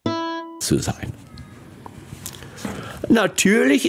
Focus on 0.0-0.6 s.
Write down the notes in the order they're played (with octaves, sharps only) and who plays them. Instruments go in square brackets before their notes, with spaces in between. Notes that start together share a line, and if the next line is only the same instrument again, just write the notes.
[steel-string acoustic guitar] E4